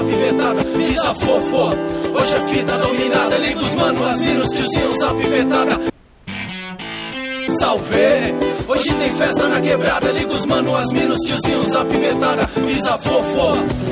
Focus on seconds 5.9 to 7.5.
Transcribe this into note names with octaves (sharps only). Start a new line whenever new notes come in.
G2 A#3
F#3
A2 E3
C4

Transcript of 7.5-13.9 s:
salve. Hoje tem festa na quebrada, liga os mano, as minas, tiozinho, zap inventada, pisa fofo.